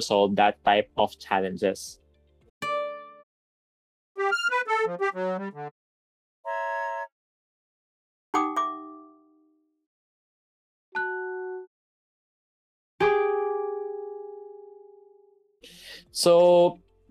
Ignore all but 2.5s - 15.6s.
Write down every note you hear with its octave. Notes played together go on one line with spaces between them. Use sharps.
D5
G4
F6
B4
A4
F3
G4
F#3
G3
D3
C#5 E5 A#5 C6
D#4 G4 F#5 G5 D6 D#6
E5 D6
F#4 A5 F#6
G4 G#4 D6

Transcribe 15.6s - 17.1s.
So